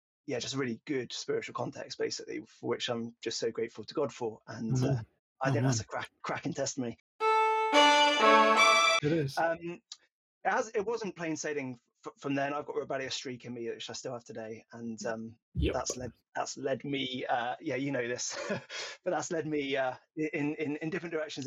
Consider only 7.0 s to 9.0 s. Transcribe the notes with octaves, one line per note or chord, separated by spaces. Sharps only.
A4
D4 D5
A3 C#5
E5 D6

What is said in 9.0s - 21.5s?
It is. Um, it, has, it wasn't plain sailing from then I've got a rebellious streak in me, which I still have today, and um, yep. that's led that's led me. Uh, yeah, you know this, but that's led me uh, in, in in different directions